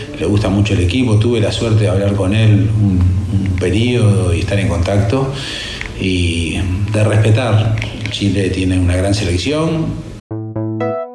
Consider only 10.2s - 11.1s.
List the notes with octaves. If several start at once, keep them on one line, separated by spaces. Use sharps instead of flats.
A2
A2
B3 E5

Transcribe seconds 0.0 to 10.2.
le gusta mucho el equipo. Tuve la suerte de hablar con él un, un periodo y estar en contacto y de respetar. Chile tiene una gran selección.